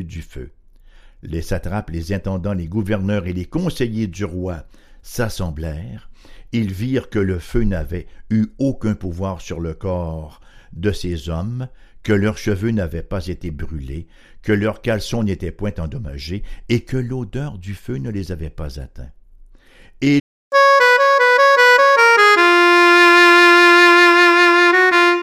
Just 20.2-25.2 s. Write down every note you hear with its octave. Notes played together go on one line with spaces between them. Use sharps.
C#5
B4
C#5
B4
C#5
B4
C#5
A#4
G#4
F4
F#4
F4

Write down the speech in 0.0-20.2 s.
du feu. Les satrapes, les intendants, les gouverneurs et les conseillers du roi s'assemblèrent. Ils virent que le feu n'avait eu aucun pouvoir sur le corps de ces hommes, que leurs cheveux n'avaient pas été brûlés, que leurs caleçons n'étaient point endommagés, et que l'odeur du feu ne les avait pas atteints. Et